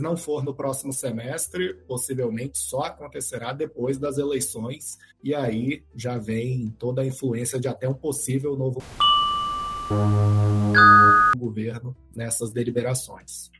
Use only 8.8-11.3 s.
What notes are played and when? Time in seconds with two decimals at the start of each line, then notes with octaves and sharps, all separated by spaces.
9.00 D6 F#7
9.90 G#2
10.75 D#6 F#6 G#6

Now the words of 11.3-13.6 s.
governo nessas deliberações.